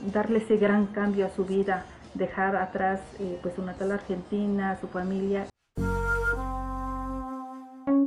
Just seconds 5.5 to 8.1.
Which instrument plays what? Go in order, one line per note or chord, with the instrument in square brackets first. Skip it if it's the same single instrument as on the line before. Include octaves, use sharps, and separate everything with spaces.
[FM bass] F#1 [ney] A#4
[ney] C4
[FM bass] C#4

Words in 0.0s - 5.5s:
darle ese gran cambio a su vida, dejar atrás eh, pues su natal Argentina, su familia